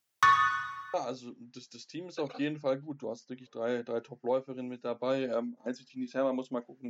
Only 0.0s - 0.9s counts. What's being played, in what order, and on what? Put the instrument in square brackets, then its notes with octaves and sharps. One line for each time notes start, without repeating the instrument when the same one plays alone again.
[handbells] C#6 D#6 F#6 A6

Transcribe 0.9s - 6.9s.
also das, das Team ist auf jeden Fall gut. Du hast wirklich drei, drei Top-Läuferinnen mit dabei. Ähm, einzig die Nisema muss mal gucken,